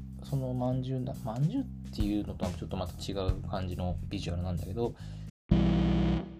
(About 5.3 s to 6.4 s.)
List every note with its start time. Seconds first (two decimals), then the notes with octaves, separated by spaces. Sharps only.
5.51 B1 E3 G3